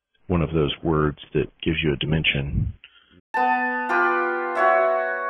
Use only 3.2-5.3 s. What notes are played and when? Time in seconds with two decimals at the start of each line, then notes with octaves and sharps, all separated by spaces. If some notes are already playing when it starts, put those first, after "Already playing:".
3.34 B3 A5
3.89 F4 G4 B4
4.55 F#4 C#5 E5